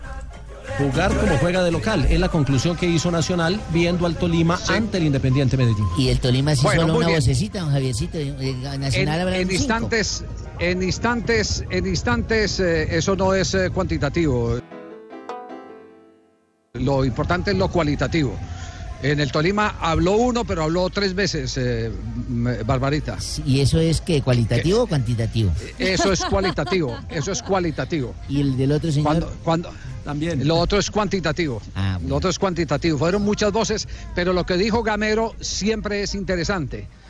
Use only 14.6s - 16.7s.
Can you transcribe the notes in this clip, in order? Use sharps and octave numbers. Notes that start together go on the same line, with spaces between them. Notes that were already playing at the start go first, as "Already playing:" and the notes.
Already playing: E3 G#3 B3 E4
G#3 B3 E4
A3
C4 E4 G4
A3 B3
C4 E4 G4
A3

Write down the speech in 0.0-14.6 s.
Jugar como juega de local. Es la conclusión que hizo Nacional viendo al Tolima ante el Independiente Medellín. Y el Tolima sí Bueno, solo una bien. vocecita, don Javiercito. eh, Nacional en, habrá en instantes, en instantes, en instantes, eh, eso no es eh, cuantitativo.